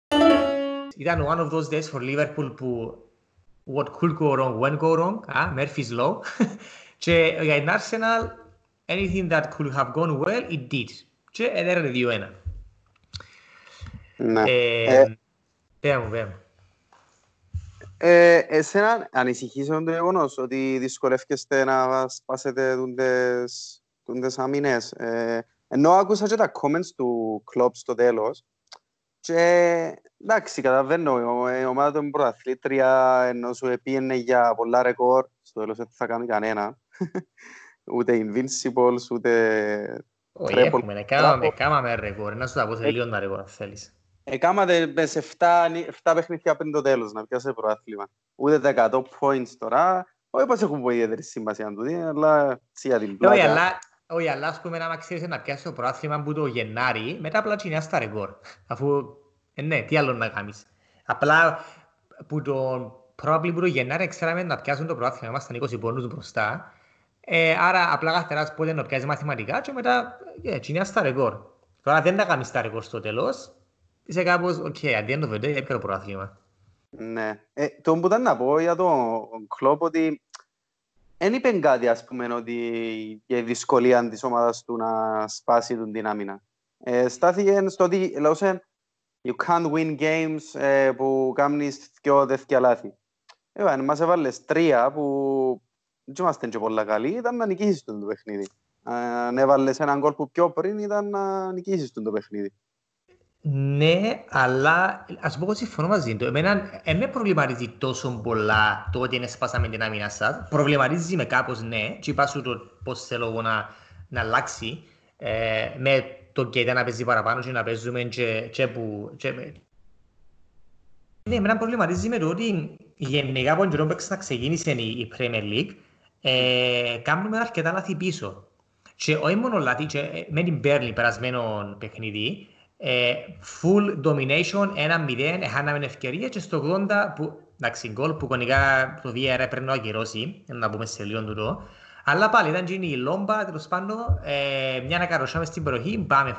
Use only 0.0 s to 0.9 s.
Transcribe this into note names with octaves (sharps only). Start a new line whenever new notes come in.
D4
E4
C#4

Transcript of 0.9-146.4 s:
Ήταν one of those days for Liverpool που what could go wrong went go wrong. Ah, Murphy's Law. και για την Arsenal, anything that could have gone well, it did. Και έδερε 2-1. Ναι. Ε, πέρα μου, πέρα μου. Ε, εσένα ανησυχείς το γεγονός ότι δυσκολεύκεστε να σπάσετε τούντες άμυνες. Ε, ενώ άκουσα και τα comments του κλόπ στο τέλος και εντάξει, καταλαβαίνω, η ομάδα του πρωταθλήτρια ενώ σου επίενε για πολλά ρεκόρ, στο τέλος δεν θα κάνει κανένα. ούτε Invincibles, ούτε... Όχι, έχουμε, έκαναμε ρεκόρ, να σου τα πω σε λίγο να ρεκόρ, θέλεις. Εκάματε με σε 7, παιχνίδια πριν το τέλος να πιάσει πρωτάθλημα. Ούτε τα 100 points τώρα. Όχι πως έχουν πολύ ιδιαίτερη σημασία να του δει, αλλά για την πλάκα. Όχι, αλλά, όχι, αλλά ας πούμε να ξέρεις να πιάσεις το πρωτάθλημα που το Γενάρη, μετά απλά τσινιάς τα ρεκόρ. Αφού, ε, ναι, τι άλλο να κάνεις. Απλά που το probably που το Γενάρη ξέραμε να πιάσουν το πρωτάθλημα, ήμασταν 20 πόντους μπροστά. Ε, άρα απλά καρτεράς πότε να πιάσει μαθηματικά και μετά yeah, τσινιάς τα ρεκόρ. Τώρα δεν τα κάνεις τα ρεκόρ στο τέλος, είσαι κάπως, OK, okay, at the end of the day έπαιρε το πρωτάθλημα. Ναι. Ε, το που ήταν να πω για τον Κλόπ ότι δεν είπε κάτι, ας πούμε, ότι η δυσκολία της ομάδας του να σπάσει την δυνάμινα. Ε, στάθηκε στο ότι, λαούσε, you can't win games ε, που κάνεις δυο τέτοια λάθη. Ε, αν μας έβαλες τρία που δεν είμαστε και πολλά καλοί, ήταν να νικήσεις τον το παιχνίδι. Αν έβαλες έναν κόλ που πιο πριν, ήταν να νικήσεις τον το παιχνίδι. Ναι, αλλά ας πω ότι συμφωνώ μαζί του. Εμένα δεν με προβληματίζει τόσο πολλά το ότι είναι σπάσαμε την άμυνα σας. Προβληματίζει με κάπως ναι, και είπα σου το πώς θέλω εγώ να, να αλλάξει ε, με το και να παίζει παραπάνω και να παίζουμε και, και που... Και... Ναι, εμένα προβληματίζει με το ότι γενικά από τον καιρό που ξεκίνησε η, η Premier League ε, κάνουμε αρκετά λάθη πίσω. Και όχι μόνο λάθη, και ε, με την Burnley περασμένο παιχνίδι, ε, full domination, ένα μηδέν, έχαναμε ευκαιρία και στο 80 που, εντάξει, γκολ που κονικά το VR έπρεπε να ακυρώσει, να πούμε σε λίγο τούτο. Αλλά πάλι ήταν γίνει η λόμπα, τέλος πάντων, ε, μια να καροσάμε στην περιοχή, πάμε,